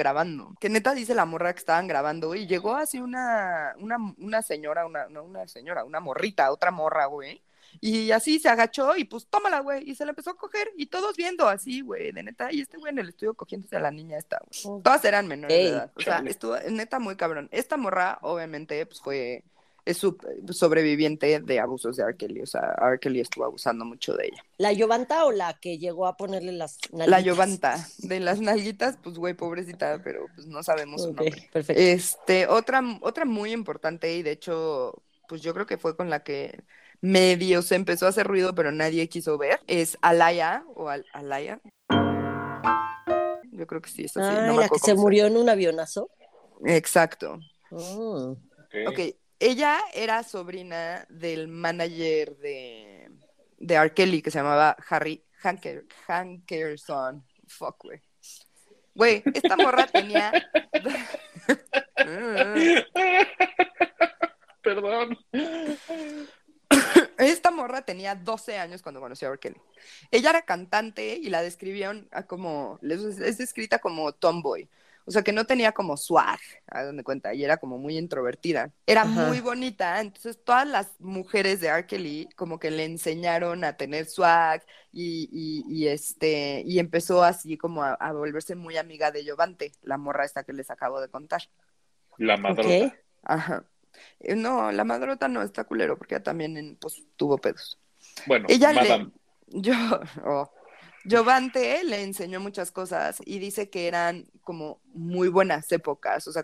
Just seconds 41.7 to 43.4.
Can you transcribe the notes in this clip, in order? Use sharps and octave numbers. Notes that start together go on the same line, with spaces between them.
G1 G2 C#3 A#3 G7
A5 C6 D6 E6 G6
F4 D#5